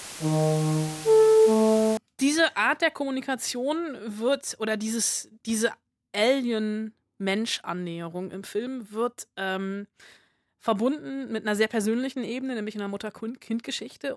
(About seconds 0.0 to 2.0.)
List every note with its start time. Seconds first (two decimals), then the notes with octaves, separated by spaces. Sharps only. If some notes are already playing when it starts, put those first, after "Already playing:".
0.21 D#3
1.06 A4
1.46 A3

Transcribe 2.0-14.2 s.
diese Art der Kommunikation wird, oder dieses, diese Alien-Mensch-Annäherung im Film wird ähm, verbunden mit einer sehr persönlichen Ebene, nämlich einer Mutter-Kind-Geschichte.